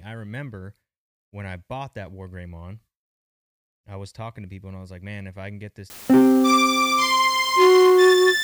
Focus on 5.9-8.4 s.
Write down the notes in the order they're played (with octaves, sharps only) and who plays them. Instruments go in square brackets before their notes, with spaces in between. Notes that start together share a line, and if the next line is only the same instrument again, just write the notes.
[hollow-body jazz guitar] C4 G4
[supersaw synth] D6
C6
[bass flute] F#4
[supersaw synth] A6